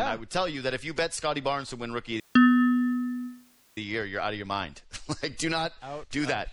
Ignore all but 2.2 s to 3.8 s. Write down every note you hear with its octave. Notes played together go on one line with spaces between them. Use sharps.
B3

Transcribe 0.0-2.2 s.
And I would tell you that if you bet Scottie Barnes to win Rookie of